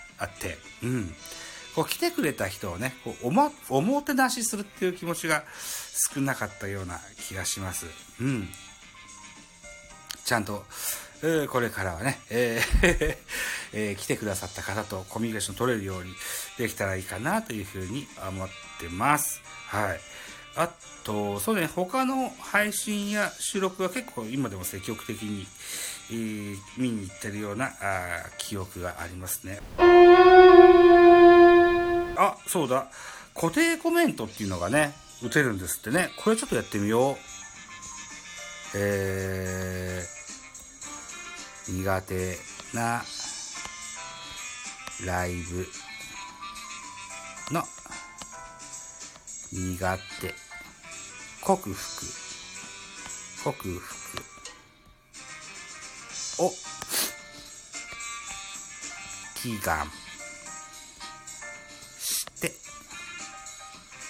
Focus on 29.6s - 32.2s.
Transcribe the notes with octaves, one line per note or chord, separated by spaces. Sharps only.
F4
F#4
F4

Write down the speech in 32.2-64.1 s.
あ、そうだ。固定コメントっていうのがね、打てるんですってね。これちょっとやってみよう。えー、苦手なライブ。の苦手。克服。克服。を祈願。して。